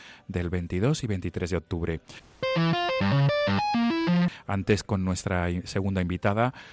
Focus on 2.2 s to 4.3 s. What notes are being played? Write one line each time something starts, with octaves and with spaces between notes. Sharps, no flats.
C5
E3
F4
C5
G2
C#3
D5
G2
G#5
A#3
E4
F3